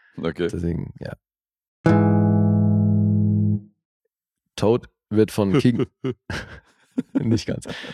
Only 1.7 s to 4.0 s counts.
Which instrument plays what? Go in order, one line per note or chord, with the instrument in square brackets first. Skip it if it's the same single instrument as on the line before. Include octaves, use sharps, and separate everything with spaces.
[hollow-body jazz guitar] G#2 E3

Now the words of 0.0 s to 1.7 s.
Okay. Deswegen, ja.